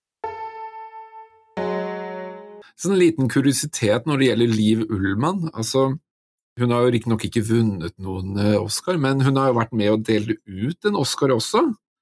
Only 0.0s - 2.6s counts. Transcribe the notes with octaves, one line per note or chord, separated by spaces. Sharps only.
A4
F#3 G#3